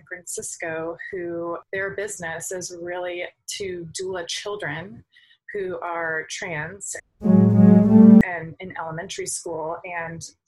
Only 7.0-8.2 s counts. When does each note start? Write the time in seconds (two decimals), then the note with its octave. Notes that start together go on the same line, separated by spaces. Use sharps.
7.24 A2 F#3 G#3
7.56 F#3 G#3
7.87 A#2 G3 A3